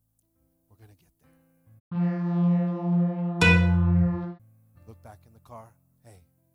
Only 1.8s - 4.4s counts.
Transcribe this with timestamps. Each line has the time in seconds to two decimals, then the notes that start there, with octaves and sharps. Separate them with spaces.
1.91 F3
3.41 F2 B4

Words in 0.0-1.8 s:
We're going to get there.